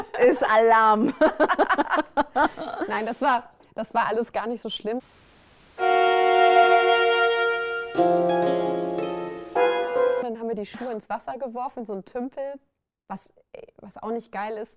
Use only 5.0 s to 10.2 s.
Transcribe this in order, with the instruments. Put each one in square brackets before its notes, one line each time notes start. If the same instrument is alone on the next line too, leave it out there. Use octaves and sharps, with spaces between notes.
[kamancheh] F#4 F5 [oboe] A#4
[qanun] F3 E4 G4
G#5
G#3 C#4
A4 D#5
[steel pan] F4 G4 B4 F5 G#5 A5
B4 C5